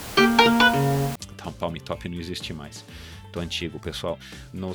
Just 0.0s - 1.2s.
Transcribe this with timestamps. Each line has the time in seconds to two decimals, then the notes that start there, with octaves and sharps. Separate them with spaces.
0.17 A#3 G4
0.39 A#4
0.46 A#3
0.60 B4
0.73 C#3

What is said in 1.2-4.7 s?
tá, palm top não existe mais. Do antigo, pessoal, no